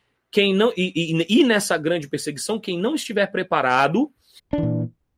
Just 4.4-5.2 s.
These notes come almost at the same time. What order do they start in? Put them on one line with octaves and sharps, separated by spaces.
D4 E3 A#2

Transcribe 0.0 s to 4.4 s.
quem não e, e, e nessa grande perseguição, quem não estiver preparado,